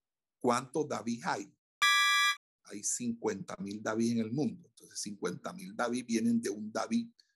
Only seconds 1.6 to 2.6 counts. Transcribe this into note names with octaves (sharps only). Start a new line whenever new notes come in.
D6 G#6 B6